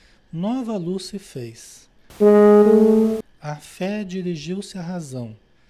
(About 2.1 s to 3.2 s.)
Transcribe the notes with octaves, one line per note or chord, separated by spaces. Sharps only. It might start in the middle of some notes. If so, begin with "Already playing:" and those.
G#3
A3